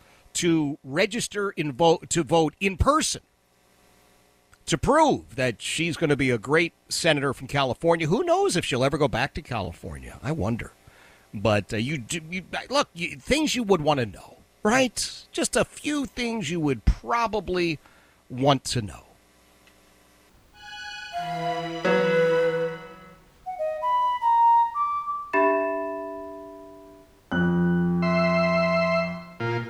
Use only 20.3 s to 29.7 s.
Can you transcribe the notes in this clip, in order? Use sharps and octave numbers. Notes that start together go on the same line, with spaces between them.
G#5 F#6
E3 F5 B5
F#3 B4
F#5
D#5
B5
A#5
D6
D4 G4 E5 B5 A6 E7
F2 F#6
E5 C6
A#2 F4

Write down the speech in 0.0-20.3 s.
to register in vote to vote in person to prove that she's going to be a great senator from California. Who knows if she'll ever go back to California? I wonder. But uh, you, you look you, things you would want to know, right? Just a few things you would probably want to know.